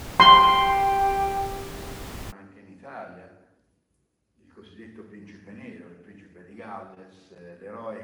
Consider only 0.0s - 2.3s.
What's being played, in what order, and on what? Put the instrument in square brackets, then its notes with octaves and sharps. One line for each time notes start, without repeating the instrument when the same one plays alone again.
[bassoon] G4 [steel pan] C6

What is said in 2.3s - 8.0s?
anche in Italia. Cosiddetto principe nero, il principe di Galles, eh, l'eroe